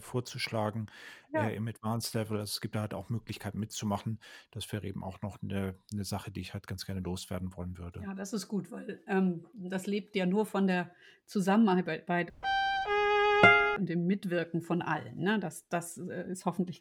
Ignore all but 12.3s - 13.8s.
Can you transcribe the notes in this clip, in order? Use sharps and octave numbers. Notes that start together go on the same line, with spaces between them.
G5
G#4
F5